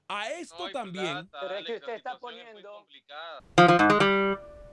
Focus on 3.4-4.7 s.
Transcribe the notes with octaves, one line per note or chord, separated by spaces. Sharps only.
F3
F3
G#2
G#3
G3